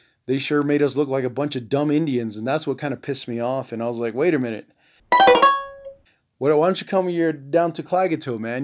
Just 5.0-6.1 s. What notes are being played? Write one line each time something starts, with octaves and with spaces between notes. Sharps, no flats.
B5
G5
B4
A#4
C#5